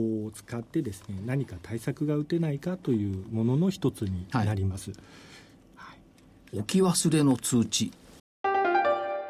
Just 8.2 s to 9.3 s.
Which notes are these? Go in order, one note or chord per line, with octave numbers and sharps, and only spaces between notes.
G4
G4
F4
G5
D5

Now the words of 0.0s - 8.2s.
お使ってですね何か対策が打てないかというものの一つになります。置き忘れの通知。